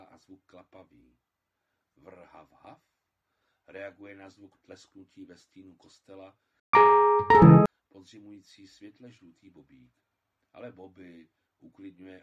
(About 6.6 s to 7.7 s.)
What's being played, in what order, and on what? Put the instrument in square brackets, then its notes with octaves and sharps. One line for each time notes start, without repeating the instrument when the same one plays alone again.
[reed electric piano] G#4 A#5 D6
[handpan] G#4 A4 [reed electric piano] A#5
[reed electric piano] C#3 [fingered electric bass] E3 [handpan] G#3